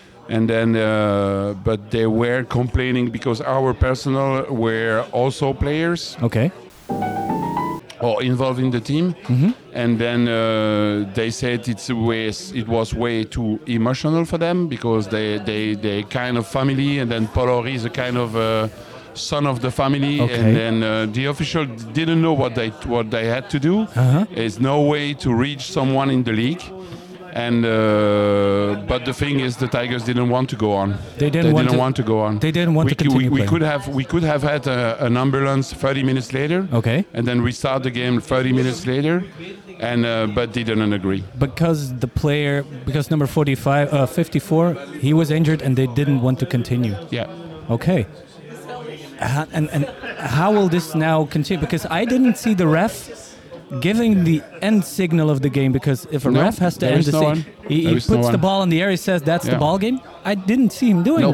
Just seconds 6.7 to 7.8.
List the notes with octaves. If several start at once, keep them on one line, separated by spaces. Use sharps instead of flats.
G#2 E3 G3 A#3 G5
F#5
G5
F2 D3 F3 G#3 A5
A#5
B5